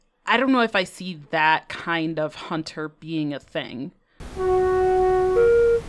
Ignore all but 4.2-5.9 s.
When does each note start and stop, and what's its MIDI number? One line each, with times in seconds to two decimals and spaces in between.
4.38 5.45 66
5.36 5.75 70